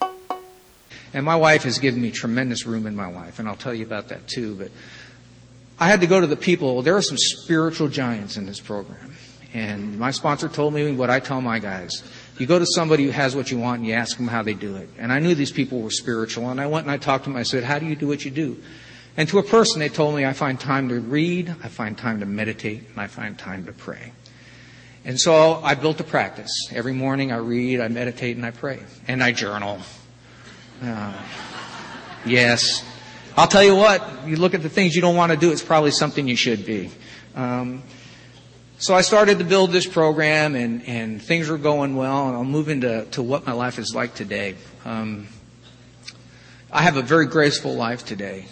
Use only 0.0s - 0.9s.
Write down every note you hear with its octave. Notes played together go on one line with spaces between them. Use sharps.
F#4
F#4